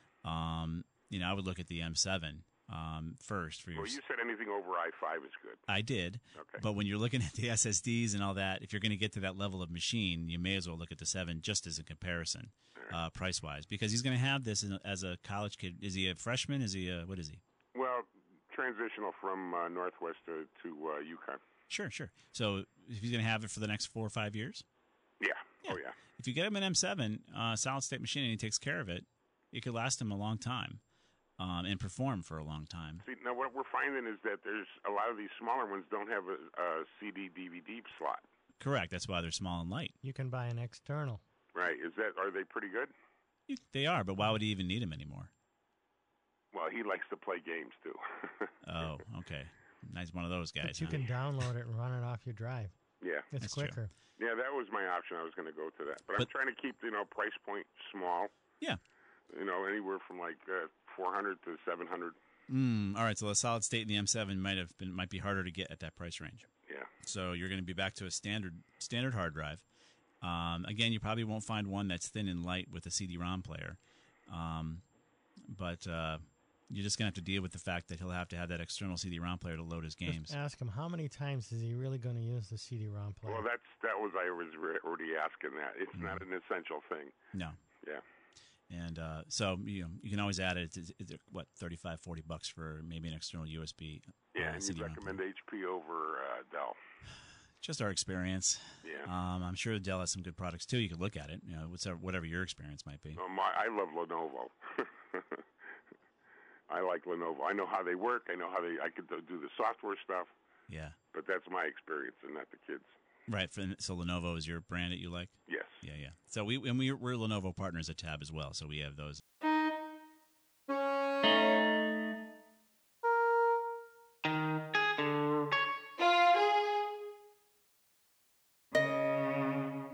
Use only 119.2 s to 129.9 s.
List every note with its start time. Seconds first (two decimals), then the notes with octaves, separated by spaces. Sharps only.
119.42 D#4
120.69 C#4
121.23 A3 D#4
123.04 A#4
124.25 D#3
124.75 G#4
124.98 D3
125.52 C#5
125.99 F4
126.37 G#4
128.75 C#3 D#5